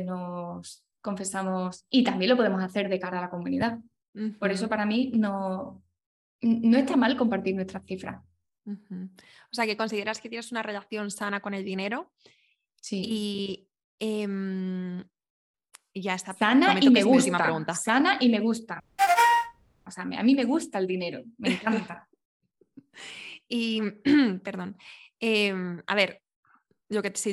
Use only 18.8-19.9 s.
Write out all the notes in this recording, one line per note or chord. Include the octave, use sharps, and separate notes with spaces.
G5
F5
A#5